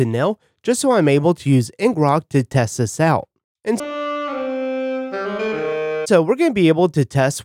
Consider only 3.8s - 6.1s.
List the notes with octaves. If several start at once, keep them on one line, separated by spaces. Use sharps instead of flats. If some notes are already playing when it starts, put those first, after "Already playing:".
Already playing: D4
C#4
C4
G3
G#3
A3
D#3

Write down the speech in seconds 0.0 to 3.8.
nil just so I'm able to use ngrok to test this out. And